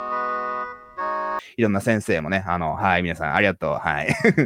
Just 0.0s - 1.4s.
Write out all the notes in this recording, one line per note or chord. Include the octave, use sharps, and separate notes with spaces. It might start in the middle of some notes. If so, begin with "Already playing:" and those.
Already playing: G#3 B3 F#4
B4
G#3 D#4 F#4 C#5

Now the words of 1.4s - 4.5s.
いろんな先生もね、あの、はい、皆さんありがとう、はい。